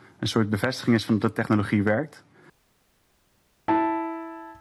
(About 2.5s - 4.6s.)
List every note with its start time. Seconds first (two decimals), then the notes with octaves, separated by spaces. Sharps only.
3.68 E4 A5